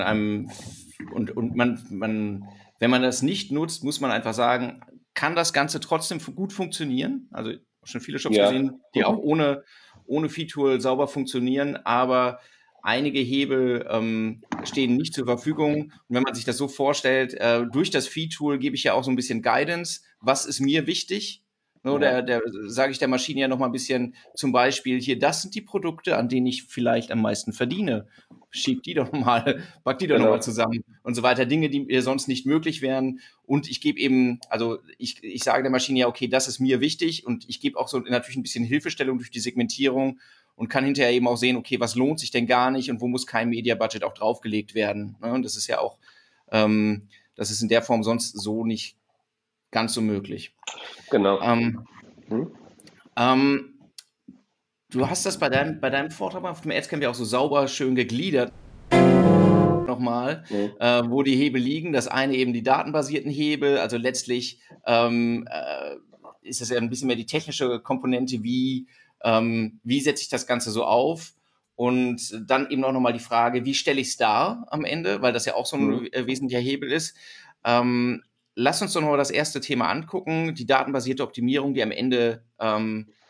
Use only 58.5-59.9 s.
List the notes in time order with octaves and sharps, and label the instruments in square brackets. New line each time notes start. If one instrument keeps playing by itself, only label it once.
[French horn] C3 [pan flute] F#3 [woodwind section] B3 E5 [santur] F4
[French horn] G#2 [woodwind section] B2 D3 E3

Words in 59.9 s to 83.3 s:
nochmal, mhm. äh, wo die Hebel liegen. Das eine eben die datenbasierten Hebel, also letztlich ähm, äh, ist das ja ein bisschen mehr die technische Komponente, wie, ähm, wie setze ich das Ganze so auf? Und dann eben auch nochmal die Frage, wie stelle ich es dar am Ende, weil das ja auch so ein mhm. wesentlicher Hebel ist. Ähm, lass uns doch nochmal das erste Thema angucken, die datenbasierte Optimierung, die am Ende ähm,